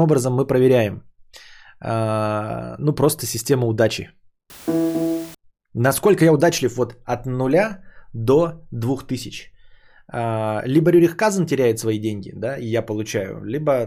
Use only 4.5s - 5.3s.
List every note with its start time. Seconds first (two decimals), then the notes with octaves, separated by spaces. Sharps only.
4.68 E3
4.95 E3